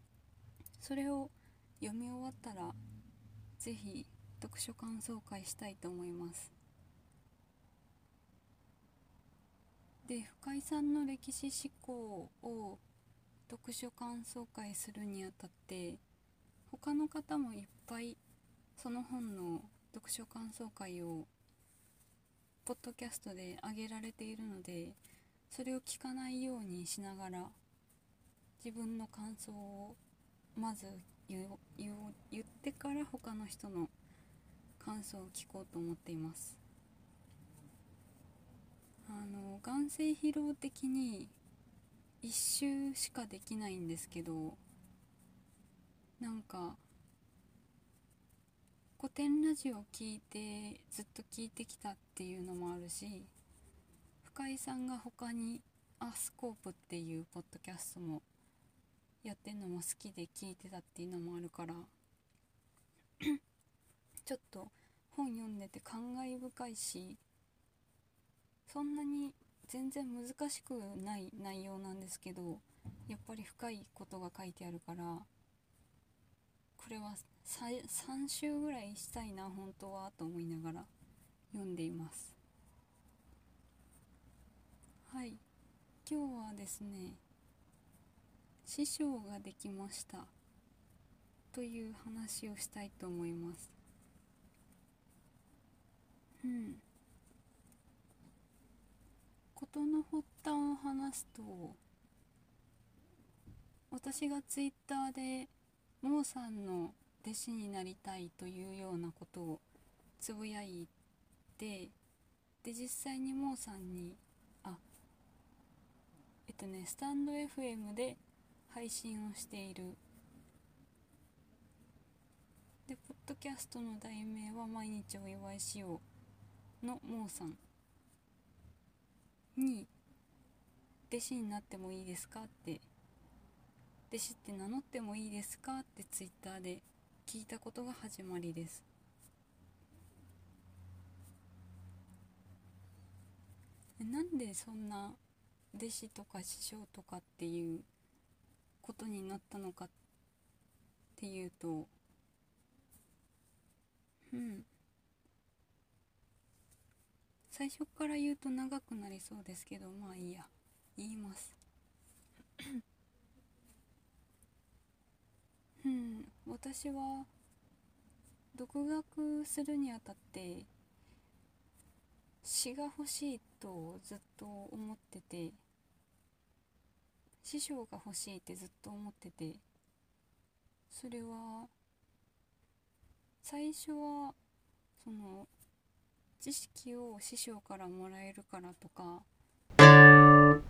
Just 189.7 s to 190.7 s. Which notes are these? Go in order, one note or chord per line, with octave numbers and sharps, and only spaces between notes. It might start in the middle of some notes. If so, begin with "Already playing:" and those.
D3 C#5 D5